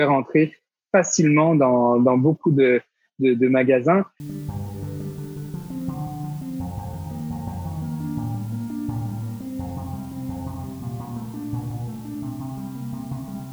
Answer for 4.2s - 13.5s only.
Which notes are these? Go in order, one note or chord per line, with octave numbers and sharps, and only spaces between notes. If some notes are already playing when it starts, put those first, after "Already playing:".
Already playing: D3
G3
G2
G2
D3
G3
D3
D3
F3
C4
D3
D3
F3
C4
F2
F2
D#3
A#3
F2
F2
D#3
A#3
D4
A2
G3
A#3
D4
A2
G3
A#3
C4
F2
C3
G3
C4
F2
C3
G3
A#2
A#2
A3
D4
A#2
A#2
A3
D4
C3
C3
G3
A#3
C3
C3
G3